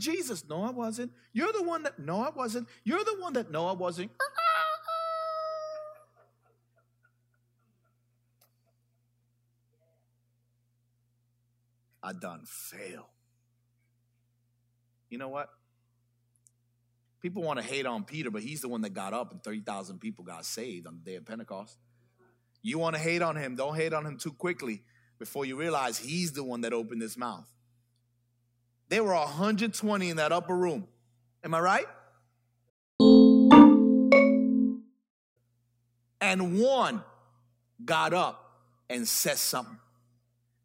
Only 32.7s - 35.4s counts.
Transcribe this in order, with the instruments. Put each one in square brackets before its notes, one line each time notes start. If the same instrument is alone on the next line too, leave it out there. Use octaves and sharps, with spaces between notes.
[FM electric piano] A3 C4
[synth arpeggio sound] A#3 D4 A5
C#5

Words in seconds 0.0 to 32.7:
Jesus. No, I wasn't. You're the one that no, I wasn't. You're the one that no, I wasn't. I done fail. You know what? People want to hate on Peter, but he's the one that got up and 30,000 people got saved on the day of Pentecost. You want to hate on him, don't hate on him too quickly before you realize he's the one that opened his mouth. There were 120 in that upper room. Am I right?